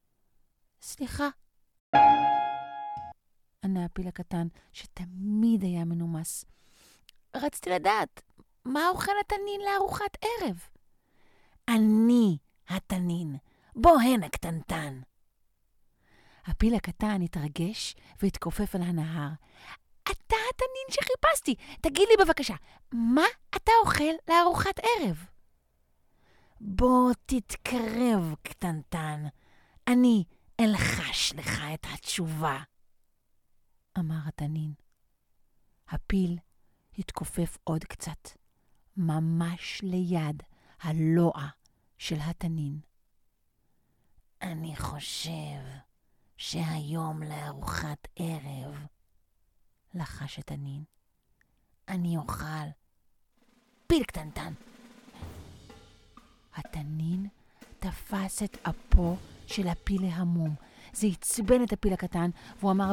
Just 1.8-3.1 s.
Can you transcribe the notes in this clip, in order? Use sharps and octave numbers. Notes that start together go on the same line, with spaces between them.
F5 G#5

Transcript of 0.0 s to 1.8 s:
סליחה,